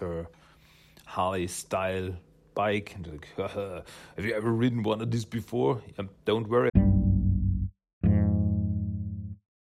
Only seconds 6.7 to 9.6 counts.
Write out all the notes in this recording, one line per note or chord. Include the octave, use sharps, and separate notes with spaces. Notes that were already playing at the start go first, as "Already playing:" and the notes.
F#1 B1 G2 G3
F2 G#2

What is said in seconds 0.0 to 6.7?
her Harley style bike. And like, have you ever ridden one of these before? Don't worry